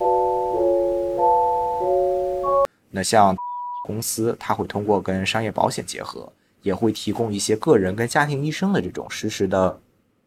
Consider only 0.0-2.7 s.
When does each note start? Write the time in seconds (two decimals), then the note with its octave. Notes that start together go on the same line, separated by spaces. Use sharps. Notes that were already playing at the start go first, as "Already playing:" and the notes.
Already playing: F#4 B4 D5 F5 A5
0.53 F4 A4 C#5 G#5
1.16 B4 F5 A5
1.80 F#4 C#5 F5
2.43 C#5 G#5 C#6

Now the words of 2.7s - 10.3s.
那像公司，它会通过跟商业保险结合，也会提供一些个人跟家庭医生的这种实时的